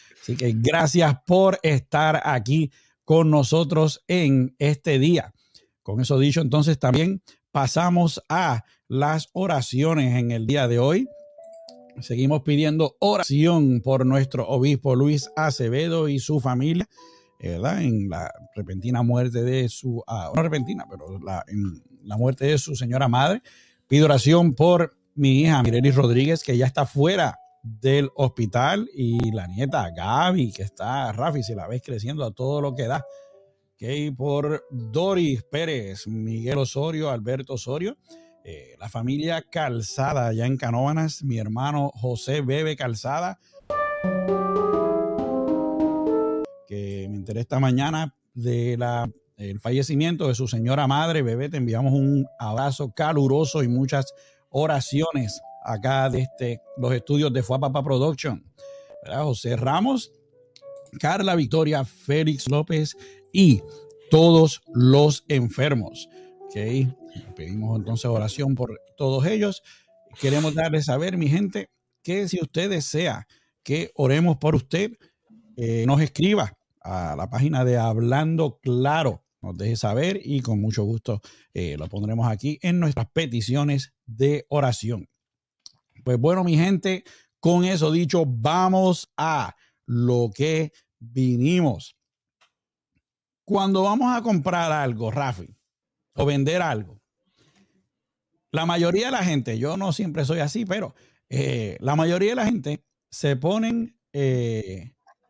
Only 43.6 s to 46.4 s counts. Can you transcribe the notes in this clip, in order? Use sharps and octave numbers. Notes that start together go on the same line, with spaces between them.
D5
F#3
G4
G#4
E4
C4
D#4
D#4
A4